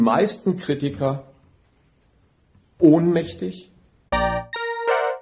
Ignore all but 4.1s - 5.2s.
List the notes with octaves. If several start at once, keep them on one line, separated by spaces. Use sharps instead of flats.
A#1 D5 G5 A#5 A#6
A#4 A#5 A#6
A#4 C5 D5 E5 F#5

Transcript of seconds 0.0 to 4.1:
meisten Kritiker ohnmächtig